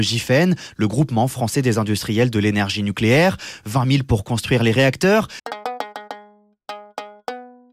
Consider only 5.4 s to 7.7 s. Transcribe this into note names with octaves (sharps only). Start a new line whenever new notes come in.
A#3
G#3
B3
G#3
G#3
G#3
G#3
G#3
B3